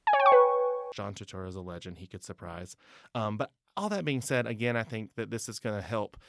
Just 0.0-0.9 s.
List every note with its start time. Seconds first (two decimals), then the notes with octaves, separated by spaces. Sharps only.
0.07 G#5
0.13 C#5
0.20 G5
0.26 C#6
0.32 B4